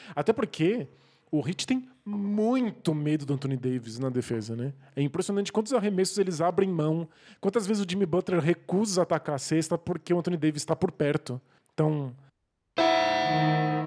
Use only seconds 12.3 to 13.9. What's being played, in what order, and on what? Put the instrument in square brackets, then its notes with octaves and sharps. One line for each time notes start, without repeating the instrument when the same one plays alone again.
[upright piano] E4 [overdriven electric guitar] C5 F#5
[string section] D#3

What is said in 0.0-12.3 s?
Até porque o Heat tem muito medo do Anthony Davis na defesa, né? É impressionante quantos arremessos eles abrem mão, quantas vezes o Jimmy Butler recusa atacar a cesta porque o Anthony Davis está por perto. Então,